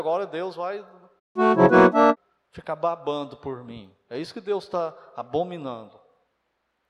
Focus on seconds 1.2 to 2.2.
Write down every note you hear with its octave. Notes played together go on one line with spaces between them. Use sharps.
A3 F#4
C#3 F3 F#3 E4
F#3 A#3 B3 E4 F#4 B4
A#3 D4 E5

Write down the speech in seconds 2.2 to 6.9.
ficar babando por mim. É isso que Deus está abominando.